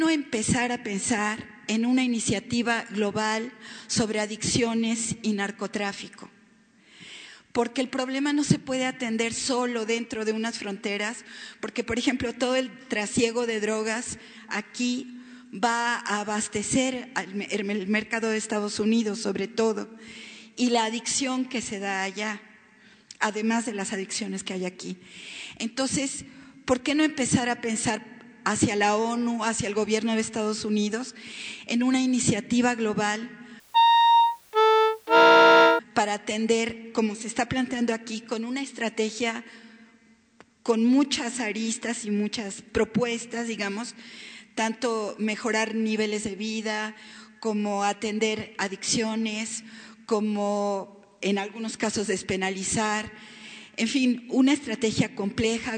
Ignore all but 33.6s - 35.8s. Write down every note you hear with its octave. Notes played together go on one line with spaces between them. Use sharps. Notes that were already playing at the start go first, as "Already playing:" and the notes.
A#5
A4
E4 A#4